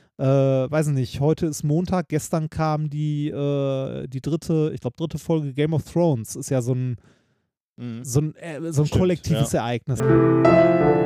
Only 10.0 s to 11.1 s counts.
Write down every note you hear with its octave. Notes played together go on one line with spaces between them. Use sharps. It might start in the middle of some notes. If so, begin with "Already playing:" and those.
Already playing: C3 A3
E3
F3 E5
D3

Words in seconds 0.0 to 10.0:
Äh, weiß nicht, heute ist Montag, gestern kam die, äh, die dritte, ich glaube, dritte Folge Game of Thrones. Ist ja so ein, Mhm. so ein, äh, so ein Stimmt, kollektives ja. Ereignis.